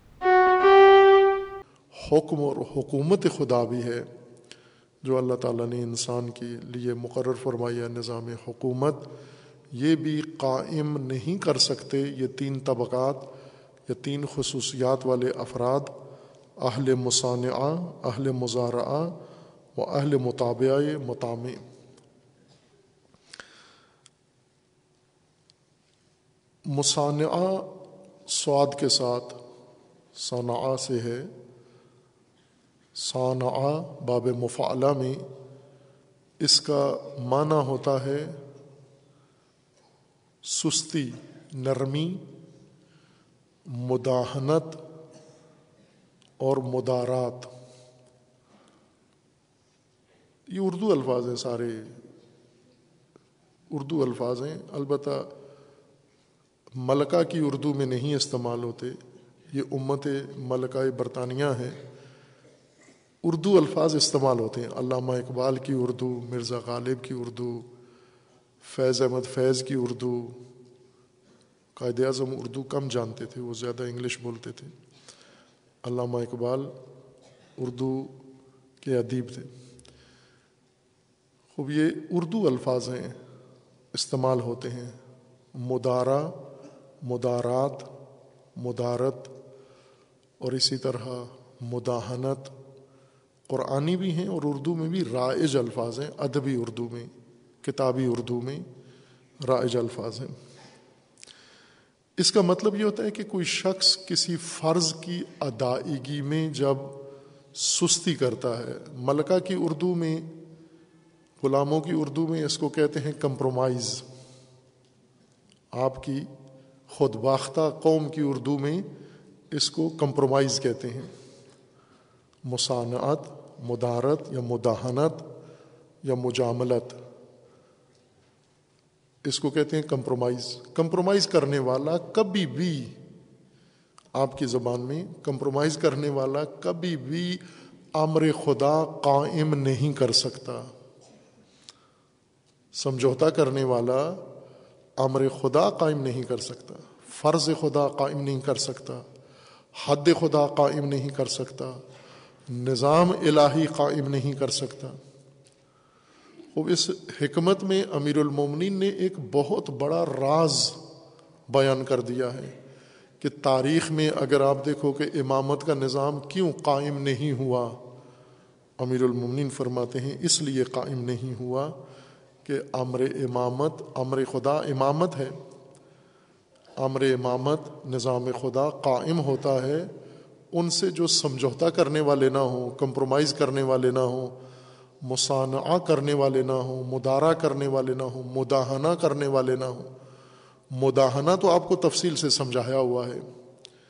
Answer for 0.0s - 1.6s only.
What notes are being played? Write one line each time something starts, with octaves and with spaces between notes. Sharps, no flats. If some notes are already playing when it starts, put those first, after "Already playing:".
F#4
G4